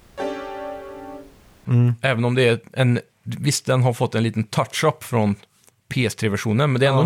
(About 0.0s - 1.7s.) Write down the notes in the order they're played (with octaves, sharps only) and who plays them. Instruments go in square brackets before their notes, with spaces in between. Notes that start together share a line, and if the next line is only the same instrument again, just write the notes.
[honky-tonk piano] C#4 D4 G4 A4 C#5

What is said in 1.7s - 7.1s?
Mm. Även om det är en... Visst, den har fått en liten touch-up från PS3-versionen, men det är ändå Ja.